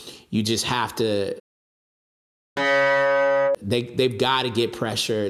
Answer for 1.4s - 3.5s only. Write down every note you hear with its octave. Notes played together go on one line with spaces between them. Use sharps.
C#3